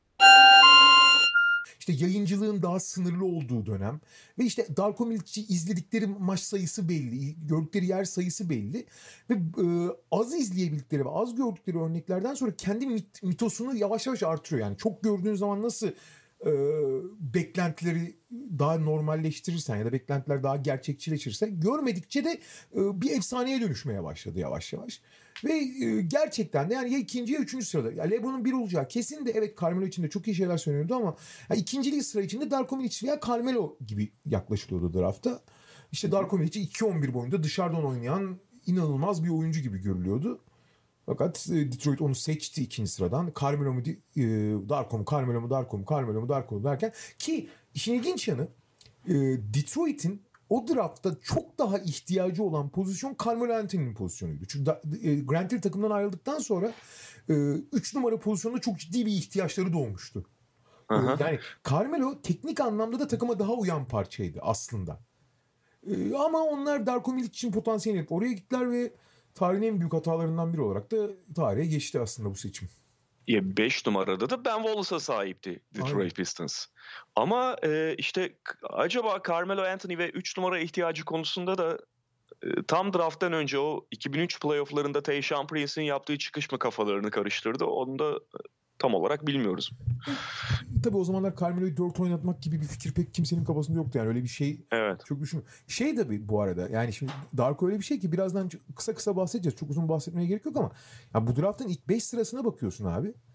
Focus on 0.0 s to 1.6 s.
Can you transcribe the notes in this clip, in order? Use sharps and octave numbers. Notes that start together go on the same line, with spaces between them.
G5 F6
C6
F6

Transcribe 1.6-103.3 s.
işte yayıncılığın daha sınırlı olduğu dönem ve işte Darko Milic'i izledikleri maç sayısı belli, gördükleri yer sayısı belli ve e, az izleyebildikleri ve az gördükleri örneklerden sonra kendi mit- mitosunu yavaş yavaş artırıyor. Yani çok gördüğün zaman nasıl e, beklentileri daha normalleştirirsen ya da beklentiler daha gerçekçileşirse görmedikçe de e, bir efsaneye dönüşmeye başladı yavaş yavaş. Ve e, gerçekten de yani ya ikinci ya üçüncü sırada. Ya LeBron'un bir olacağı kesin de evet Carmelo için de çok iyi şeyler söyleniyordu ama ya ikinciliği sıra içinde Darko Milic veya Carmelo gibi yaklaşılıyordu drafta. İşte Darko Milic'i 2-11 boyunda dışarıdan oynayan inanılmaz bir oyuncu gibi görülüyordu. Fakat e, Detroit onu seçti ikinci sıradan. Carmelo mu, e, Darko mu, Carmelo mu, Darko mu, Carmelo mu, Darko mu derken ki işin ilginç yanı e, Detroit'in o draftta çok daha ihtiyacı olan pozisyon Carmelo Anthony'nin pozisyonuydu. Çünkü da, e, Grant Hill takımdan ayrıldıktan sonra 3 numara pozisyonunda çok ciddi bir ihtiyaçları doğmuştu. E, Aha. Yani Carmelo teknik anlamda da takıma daha uyan parçaydı aslında. E, ama onlar Darko Milic için potansiyel edip oraya gittiler ve tarihin en büyük hatalarından biri olarak da tarihe geçti aslında bu seçim. 5 numarada da Ben Wallace'a sahipti Detroit Aynen. Pistons. Ama e, işte acaba Carmelo Anthony ve 3 numara ihtiyacı konusunda da e, tam drafttan önce o 2003 playofflarında Tayshaun Prince'in yaptığı çıkış mı kafalarını karıştırdı onu da e, tam olarak bilmiyoruz. Tabii o zamanlar Carmelo'yu 4 oynatmak gibi bir fikir pek kimsenin kafasında yoktu. Yani öyle bir şey Evet. çok düşün. Şey de bir- bu arada yani şimdi Darko öyle bir şey ki birazdan kısa kısa bahsedeceğiz. Çok uzun bahsetmeye gerek yok ama ya bu draftın ilk 5 sırasına bakıyorsun abi.